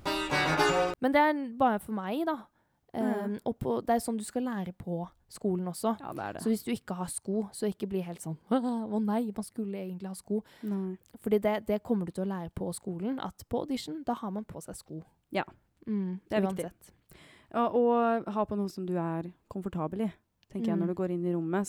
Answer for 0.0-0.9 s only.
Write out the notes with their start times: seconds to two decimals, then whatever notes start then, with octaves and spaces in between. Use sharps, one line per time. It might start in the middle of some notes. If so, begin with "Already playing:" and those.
0.05 G3 D#4
0.30 A#2 D3 F#3
0.45 E2 A2 D#3
0.58 D4 F4 G#4
0.69 F3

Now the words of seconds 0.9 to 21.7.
Men det er bare for meg, da. Mm. Um, og på, det er sånn du skal lære på skolen også. Ja, det er det. Så hvis du ikke har sko, så ikke bli helt sånn Å nei, man skulle egentlig ha sko. Nei. Fordi det, det kommer du til å lære på skolen. At på audition, da har man på seg sko. Ja. Mm, Det er viktig. uansett. Ja, og ha på noe som du er komfortabel i, tenker jeg, Mm. når du går inn i rommet.